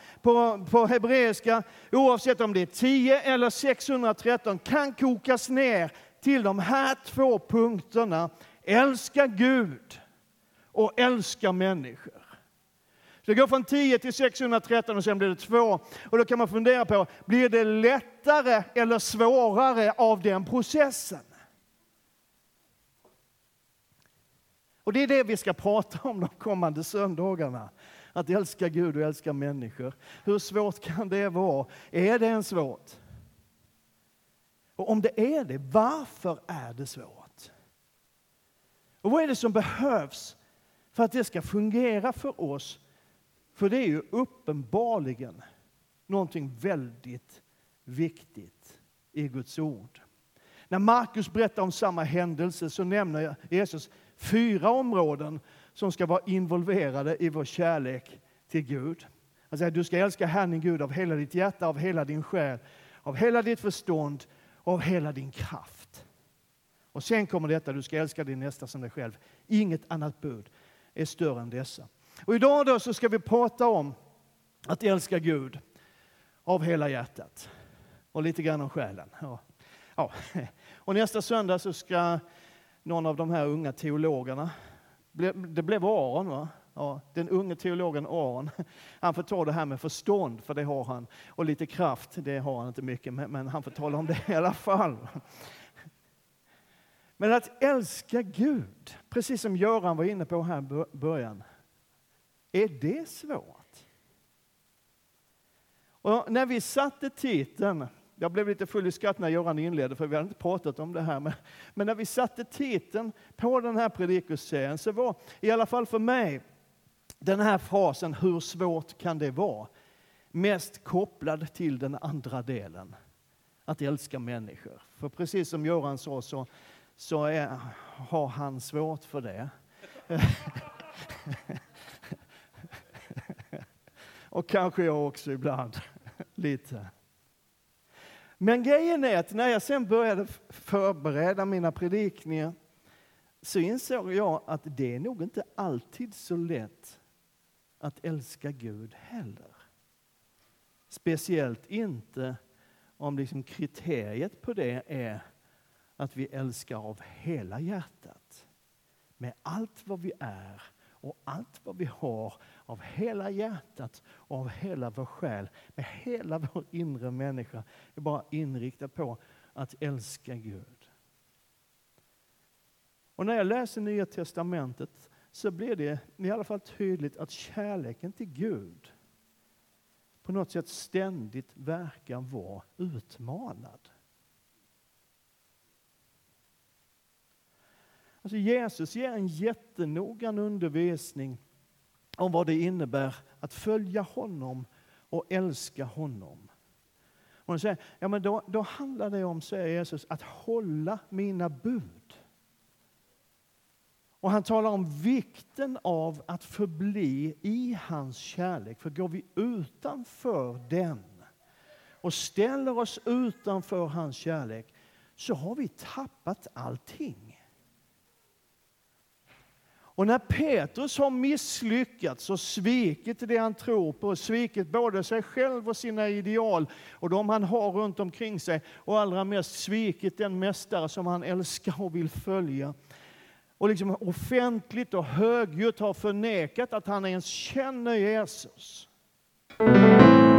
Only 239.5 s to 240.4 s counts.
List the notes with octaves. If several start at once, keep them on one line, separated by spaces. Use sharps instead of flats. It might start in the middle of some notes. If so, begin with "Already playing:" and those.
A3
B2 B3
G3
A3
B3
A2 E3 C4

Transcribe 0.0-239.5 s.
på, på hebreiska, oavsett om det är 10 eller 613, kan kokas ner till de här två punkterna. Älska Gud och älska människor. Så det går från 10 till 613 och sen blir det 2. Och då kan man fundera på, blir det lättare eller svårare av den processen? Och det är det vi ska prata om de kommande söndagarna. Att älska Gud och älska människor. Hur svårt kan det vara? Är det ens svårt? Och om det är det, varför är det svårt? Och vad är det som behövs för att det ska fungera för oss? För det är ju uppenbarligen någonting väldigt viktigt i Guds ord. När Markus berättar om samma händelse så nämner Jesus fyra områden som ska vara involverade i vår kärlek till Gud. Han säger du ska älska Herren din Gud av hela ditt hjärta, av hela din själ, av hela ditt förstånd och av hela din kraft. Och sen kommer detta, du ska älska din nästa som dig själv. Inget annat bud är större än dessa. Och idag då så ska vi prata om att älska Gud av hela hjärtat och lite grann om själen. Ja. Ja. Och nästa söndag så ska någon av de här unga teologerna, det blev Aron va? Ja, den unge teologen Aron, han får ta det här med förstånd, för det har han, och lite kraft, det har han inte mycket, men han får tala om det i alla fall. Men att älska Gud, precis som Göran var inne på här i början, är det svårt? Och när vi satte titeln jag blev lite full i skratt när Göran inledde, för vi hade inte pratat om det här. Men, men när vi satte titeln på den här predikoserien så var, i alla fall för mig, den här frasen, hur svårt kan det vara? Mest kopplad till den andra delen, att älska människor. För precis som Göran sa så, så är, har han svårt för det. Och kanske jag också ibland, lite. Men grejen är att när jag sen började förbereda mina predikningar så insåg jag att det är nog inte alltid så lätt att älska Gud heller. Speciellt inte om liksom kriteriet på det är att vi älskar av hela hjärtat. Med allt vad vi är och allt vad vi har av hela hjärtat och av hela vår själ, med hela vår inre människa, är bara inriktad på att älska Gud. Och när jag läser Nya Testamentet så blir det i alla fall tydligt att kärleken till Gud på något sätt ständigt verkar vara utmanad. Alltså Jesus ger en jättenoggrann undervisning om vad det innebär att följa honom och älska honom. Och han säger, ja, men då, då handlar det om, säger Jesus, att hålla mina bud. Och han talar om vikten av att förbli i hans kärlek. För går vi utanför den och ställer oss utanför hans kärlek så har vi tappat allting. Och när Petrus har misslyckats och svikit det han tror på, svikit både sig själv och sina ideal och de han har runt omkring sig och allra mest svikit den mästare som han älskar och vill följa och liksom offentligt och högljutt har förnekat att han ens känner Jesus.